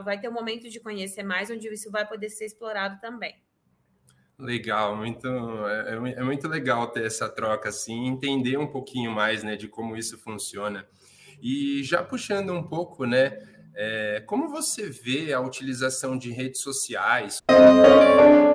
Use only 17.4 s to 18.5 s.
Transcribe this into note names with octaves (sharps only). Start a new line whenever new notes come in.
C4 D#5
D#5
C#4 D#5
D5
D4 G#4